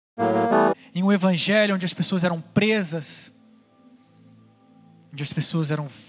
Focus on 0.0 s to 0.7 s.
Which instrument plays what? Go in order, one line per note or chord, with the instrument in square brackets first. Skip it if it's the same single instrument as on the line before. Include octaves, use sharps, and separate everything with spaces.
[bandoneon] A2 F#3 A#3
A#3
E3 G3 A3 B3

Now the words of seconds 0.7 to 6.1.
em um evangelho onde as pessoas eram presas, onde as pessoas eram